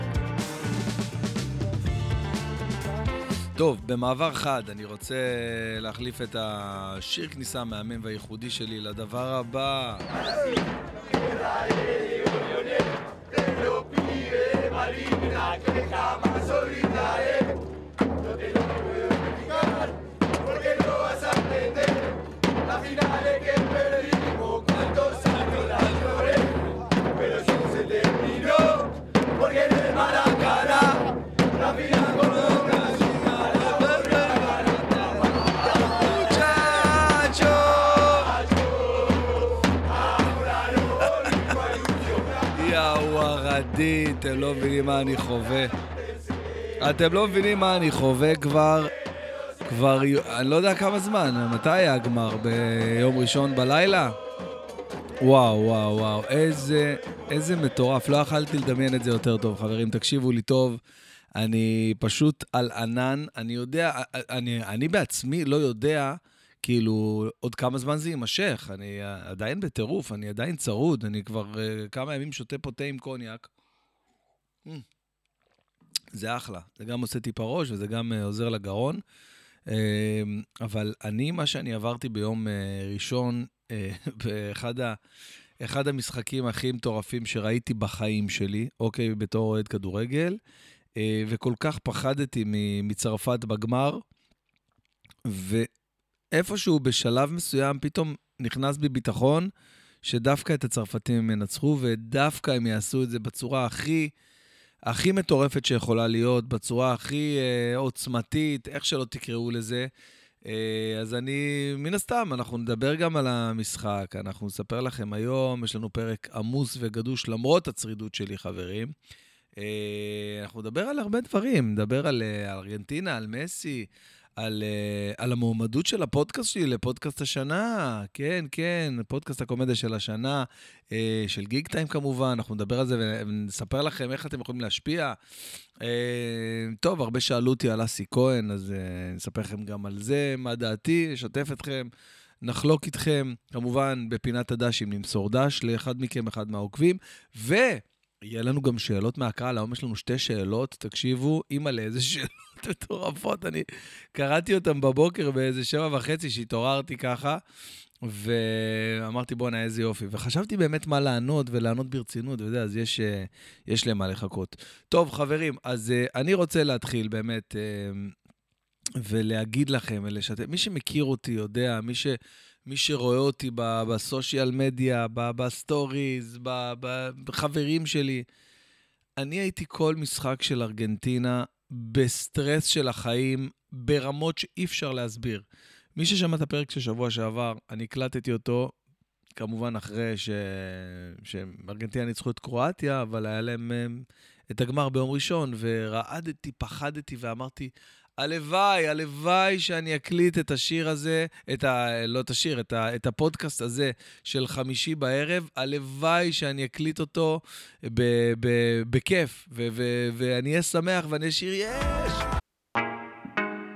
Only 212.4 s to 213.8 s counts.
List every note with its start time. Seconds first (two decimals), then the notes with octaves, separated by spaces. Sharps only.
212.75 A#2 A#3 E4 G#4
213.37 G#3 D#4 F#4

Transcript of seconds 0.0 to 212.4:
טוב, במעבר חד, אני רוצה להחליף את השיר כניסה המהמם והייחודי שלי לדבר הבא. marioneta, te lo pide maligna que jamás ערדי, אתם לא מבינים מה אני חווה. אתם לא מבינים מה אני חווה כבר, כבר, אני לא יודע כמה זמן, מתי היה הגמר? ביום ראשון בלילה? וואו, וואו, וואו, איזה, איזה מטורף, לא יכלתי לדמיין את זה יותר טוב, חברים, תקשיבו לי טוב. אני פשוט על ענן, אני יודע, אני, אני בעצמי לא יודע, כאילו, עוד כמה זמן זה יימשך. אני עדיין בטירוף, אני עדיין צרוד, אני כבר uh, כמה ימים שותה פה תה עם קוניאק. זה אחלה, זה גם עושה טיפה ראש וזה גם uh, עוזר לגרון. Uh, אבל אני, מה שאני עברתי ביום uh, ראשון, uh, באחד ה... אחד המשחקים הכי מטורפים שראיתי בחיים שלי, אוקיי, בתור אוהד כדורגל, וכל כך פחדתי מצרפת בגמר, ואיפשהו בשלב מסוים פתאום נכנס בי ביטחון שדווקא את הצרפתים הם ינצחו, ודווקא הם יעשו את זה בצורה הכי, הכי מטורפת שיכולה להיות, בצורה הכי אה, עוצמתית, איך שלא תקראו לזה. אז אני, מן הסתם, אנחנו נדבר גם על המשחק, אנחנו נספר לכם היום, יש לנו פרק עמוס וגדוש למרות הצרידות שלי, חברים. אנחנו נדבר על הרבה דברים, נדבר על, על ארגנטינה, על מסי, על, על המועמדות של הפודקאסט שלי לפודקאסט השנה, כן, כן, פודקאסט הקומדיה של השנה, של גיג טיים כמובן, אנחנו נדבר על זה ונספר לכם איך אתם יכולים להשפיע. טוב, הרבה שאלו אותי על אסי כהן, אז נספר לכם גם על זה, מה דעתי, אשתף אתכם. נחלוק איתכם, כמובן, בפינת הדשים נמסור דש לאחד מכם, אחד מהעוקבים, ו... יהיה לנו גם שאלות מהקהל, היום יש לנו שתי שאלות, תקשיבו, אימא'לה, איזה שאלות מטורפות, אני קראתי אותן בבוקר באיזה שבע וחצי, שהתעוררתי ככה, ואמרתי, בואנה, איזה יופי. וחשבתי באמת מה לענות, ולענות ברצינות, יודע, אז יש, יש למה לחכות. טוב, חברים, אז אני רוצה להתחיל באמת, ולהגיד לכם, ולשתף, מי שמכיר אותי יודע, מי ש... מי שרואה אותי ב social media, ב stories, בחברים שלי, אני הייתי כל משחק של ארגנטינה בסטרס של החיים, ברמות שאי אפשר להסביר. מי ששמע את הפרק של שבוע שעבר, אני הקלטתי אותו, כמובן אחרי ש... שארגנטינה ניצחו את קרואטיה, אבל היה להם את הגמר ביום ראשון, ורעדתי, פחדתי ואמרתי, הלוואי, הלוואי שאני אקליט את השיר הזה, את ה... לא את השיר, את, ה, את הפודקאסט הזה של חמישי בערב, הלוואי שאני אקליט אותו ב, ב, בכיף, ו, ו, ואני אהיה שמח ואני אשיר, יש!